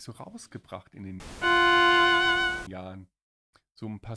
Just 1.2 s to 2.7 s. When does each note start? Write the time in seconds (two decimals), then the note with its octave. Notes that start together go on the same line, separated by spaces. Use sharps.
1.43 F4 F#5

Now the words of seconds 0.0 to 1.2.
so rausgebracht in den